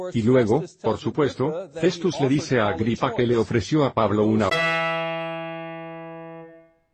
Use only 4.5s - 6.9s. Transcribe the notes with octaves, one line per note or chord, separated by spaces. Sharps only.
E3 E5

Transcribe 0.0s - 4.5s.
Y luego, por supuesto, Festus le dice a Agripa que le ofreció a Pablo una